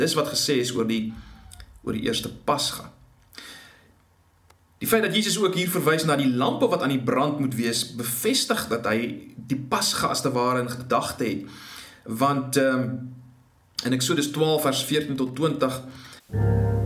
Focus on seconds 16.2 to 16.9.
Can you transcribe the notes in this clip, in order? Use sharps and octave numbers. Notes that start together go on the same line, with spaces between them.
C#2 G#2 C3 F3 A#3